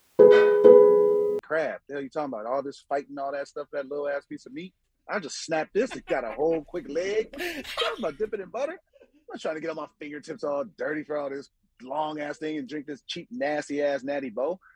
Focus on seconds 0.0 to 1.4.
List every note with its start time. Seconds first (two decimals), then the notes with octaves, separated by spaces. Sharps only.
0.19 G#4 B4
0.64 G#4 B4